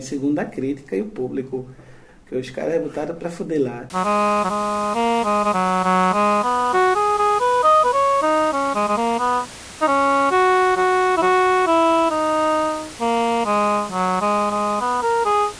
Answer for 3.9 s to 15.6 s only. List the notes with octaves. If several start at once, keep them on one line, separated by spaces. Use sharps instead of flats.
F#3
G#3
F#3
G#3
A#3
G#3
G#3
F#3
F#3
G#3
B3
F#4
G#4
G#4
B4
D#5
B4
C#5
D#4
C#4
G#3
G#3
A#3
B3
D#4
C#4
F#4
F#4
E4
F#4
E4
D#4
A#3
G#3
F#3
G#3
G#3
B3
A#4
G#4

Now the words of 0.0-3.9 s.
Segundo a crítica e o público. Que os caras botaram pra fuder lá.